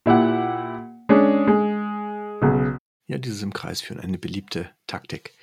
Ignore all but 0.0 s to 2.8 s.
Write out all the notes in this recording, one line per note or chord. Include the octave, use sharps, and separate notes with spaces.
A#2 E4 G4 F#5
G#3 C#4 D4
G#3
B1 C#3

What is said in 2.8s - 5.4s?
Ja, dieses im Kreis führen, eine beliebte Taktik.